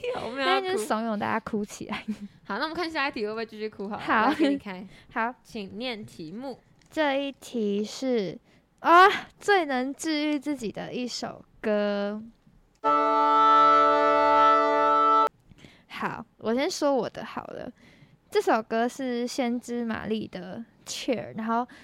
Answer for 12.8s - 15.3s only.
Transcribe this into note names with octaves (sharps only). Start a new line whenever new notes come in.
D4 A4 E5